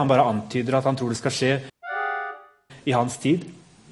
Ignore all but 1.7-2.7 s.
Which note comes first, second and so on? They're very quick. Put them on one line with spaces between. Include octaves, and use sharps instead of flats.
F5 F#5 D5 G4 G#4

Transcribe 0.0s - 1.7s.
Han bare antyder at han tror det skal skje